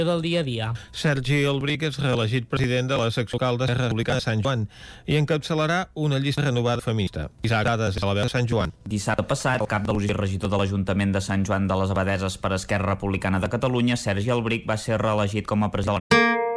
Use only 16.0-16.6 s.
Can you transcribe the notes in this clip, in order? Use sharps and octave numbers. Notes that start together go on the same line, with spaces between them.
A#3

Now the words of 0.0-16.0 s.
del dia a dia. Sergi Albric és reelegit president de la secció local de Republicana de Sant Joan i encapçalarà una llista renovada feminista. Isaac Dades, de la veu de Sant Joan. Dissabte passat, el cap de l'ús i regidor de l'Ajuntament de Sant Joan de les Abadeses per Esquerra Republicana de Catalunya, Sergi Albric, va ser reelegit com a president de